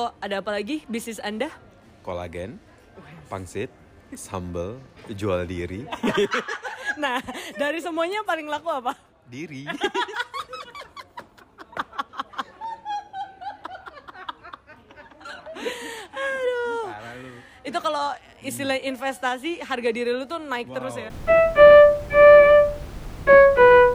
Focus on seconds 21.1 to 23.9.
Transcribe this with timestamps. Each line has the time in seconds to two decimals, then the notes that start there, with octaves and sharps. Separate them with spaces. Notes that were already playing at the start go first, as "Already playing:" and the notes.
21.28 E5
21.56 D5
22.13 D5
23.28 C#5
23.57 B4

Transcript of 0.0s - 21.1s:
ada apa lagi bisnis Anda? Kolagen, pangsit, sambal, jual diri Nah, dari semuanya paling laku apa? Diri Parah lu. Itu kalau istilah investasi harga diri lu tuh naik terus ya.